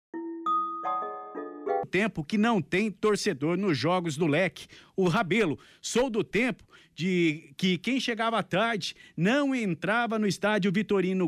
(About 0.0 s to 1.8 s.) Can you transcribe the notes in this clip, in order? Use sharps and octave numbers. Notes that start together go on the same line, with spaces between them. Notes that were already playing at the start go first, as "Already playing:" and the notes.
E4
D#6
C#5 D5 F#5 A5 C6 D#6
G#4 D#5
D4 F4 A4 D#5
G4 G#4 B4 D#5 F5 G5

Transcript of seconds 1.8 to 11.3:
tempo que não tem torcedor nos jogos do leque. O Rabelo, sou do tempo de que quem chegava tarde não entrava no estádio Vitorino